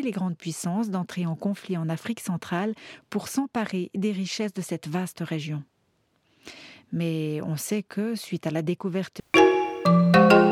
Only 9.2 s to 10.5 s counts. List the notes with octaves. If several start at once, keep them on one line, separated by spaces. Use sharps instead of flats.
E4 F#4 A#4 G#5
F3 D6
G#3 G4 C5 F#5 C#6
F4 G#4 D#5 G5 C6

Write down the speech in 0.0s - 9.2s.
les grandes puissances d'entrer en conflit en Afrique centrale pour s'emparer des richesses de cette vaste région. Mais on sait que, suite à la découverte